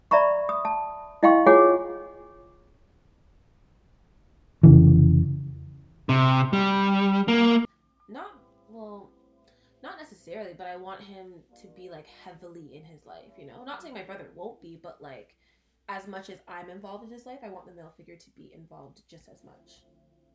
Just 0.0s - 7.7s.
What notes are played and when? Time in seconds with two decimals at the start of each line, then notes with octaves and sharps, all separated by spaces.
0.11 D5 E5 A#5 B5 C#6
0.49 D#6
0.65 A5
1.23 E4 D#5 F5 G5 C6 C#6
1.46 F4 G#4 C#5 F#5 G#5 D6
4.63 F1 C#3 E3
6.09 C3
6.53 G3
7.28 A#3